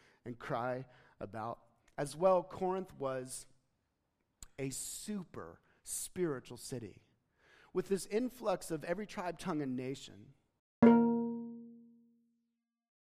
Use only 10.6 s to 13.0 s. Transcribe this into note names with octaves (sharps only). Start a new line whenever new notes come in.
A#3 A#4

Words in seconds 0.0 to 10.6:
and cry about? As well, Corinth was a super spiritual city. With this influx of every tribe, tongue, and nation,